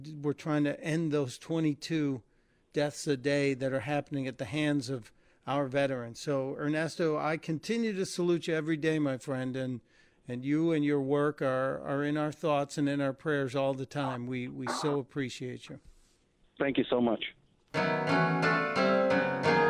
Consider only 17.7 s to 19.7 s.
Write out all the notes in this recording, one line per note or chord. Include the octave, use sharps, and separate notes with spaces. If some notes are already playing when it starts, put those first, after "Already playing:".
D#3 F#3 B3 E4
E3 A3 C#4 F#4
A3 D4 F4 A4
G3 C4 E4
C#3 F#3 B3
D#3 F#3 A#3 D#4 G#4